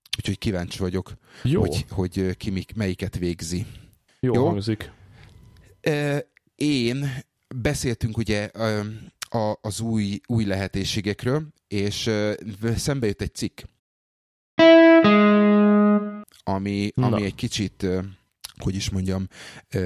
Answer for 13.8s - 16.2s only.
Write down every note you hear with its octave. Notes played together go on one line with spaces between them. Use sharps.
E4
G#3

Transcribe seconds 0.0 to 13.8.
Úgyhogy kíváncsi vagyok, Jó. hogy, hogy ki melyiket végzi. Jó, Jó? hangzik. Én beszéltünk ugye az új, új lehetőségekről, és szembe jött egy cikk,